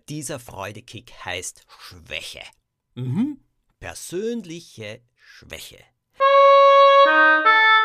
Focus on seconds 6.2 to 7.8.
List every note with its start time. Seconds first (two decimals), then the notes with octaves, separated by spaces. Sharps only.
6.21 C#5
7.07 D#4
7.46 A4